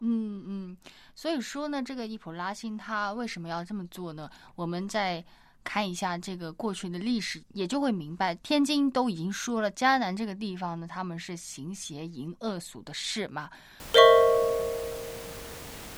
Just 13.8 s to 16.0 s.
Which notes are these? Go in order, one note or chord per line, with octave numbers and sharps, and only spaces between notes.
A#4 C5 D#5 E5 C#6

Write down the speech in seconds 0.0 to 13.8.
嗯嗯，所以说呢，这个易普拉辛他为什么要这么做呢？我们在看一下这个过去的历史，也就会明白，天津都已经说了，迦南这个地方呢，他们是行邪淫恶俗的事嘛。